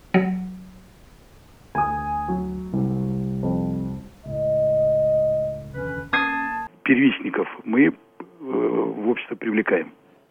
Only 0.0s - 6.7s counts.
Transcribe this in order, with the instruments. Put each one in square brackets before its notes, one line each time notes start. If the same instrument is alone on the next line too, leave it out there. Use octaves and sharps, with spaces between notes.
[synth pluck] F#3
[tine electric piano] D2 [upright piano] G#5 D#6
[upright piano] F#3
[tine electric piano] C2
[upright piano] F2
[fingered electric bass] C#2 A2 [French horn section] D#5
[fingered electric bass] F1 D#2 D3 [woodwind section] E3 C#4 B4
[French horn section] A#3 [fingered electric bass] C#4 [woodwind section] A5 [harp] D#6 G#6 C7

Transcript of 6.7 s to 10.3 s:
первичников мы э, в общество привлекаем.